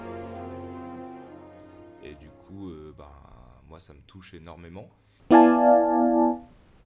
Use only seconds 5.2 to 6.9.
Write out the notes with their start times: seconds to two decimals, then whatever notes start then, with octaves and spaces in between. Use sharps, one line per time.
5.31 B3 E4 D5 F5 G#5 A5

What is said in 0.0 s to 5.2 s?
Et du coup, euh, bah, moi, ça me touche énormément.